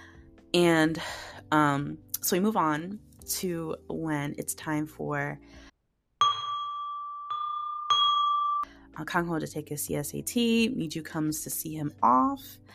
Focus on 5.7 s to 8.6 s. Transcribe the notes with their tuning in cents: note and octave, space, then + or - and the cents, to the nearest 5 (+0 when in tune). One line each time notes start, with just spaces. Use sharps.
D6 -10
D6 +35
D6 -5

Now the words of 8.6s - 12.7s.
uh, Kang Ho to take his CSAT. Miju comes to see him off,